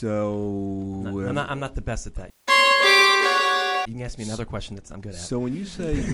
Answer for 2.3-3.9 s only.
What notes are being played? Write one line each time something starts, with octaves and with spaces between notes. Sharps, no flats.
C#5 C6
G4 D6
C#5 F#5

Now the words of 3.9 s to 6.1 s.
You can ask me another question that I'm good at. So when you say